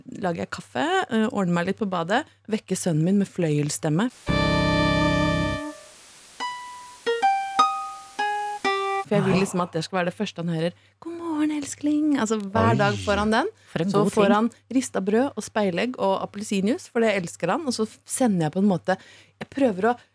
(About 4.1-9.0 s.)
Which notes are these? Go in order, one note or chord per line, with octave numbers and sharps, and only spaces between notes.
G1 C2 E3 D4 A4 D5 D#5
B5
A#4
G5
D#6
G#4
G4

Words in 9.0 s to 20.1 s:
For jeg vil liksom at det skal være det første han hører. 'God morgen, elskling'. Altså Hver dag får han den. Så får ting. han rista brød og speilegg og appelsinjuice, for det elsker han. Og så sender jeg på en måte Jeg prøver å